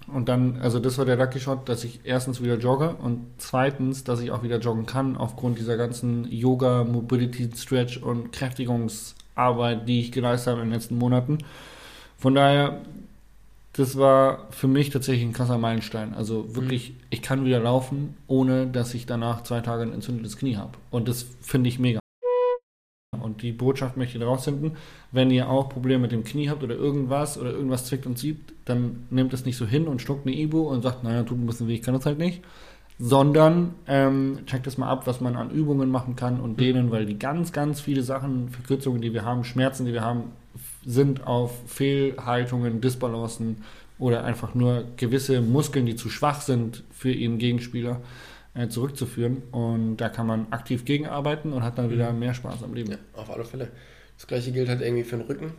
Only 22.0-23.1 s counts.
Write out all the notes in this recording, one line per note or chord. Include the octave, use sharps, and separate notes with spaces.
B4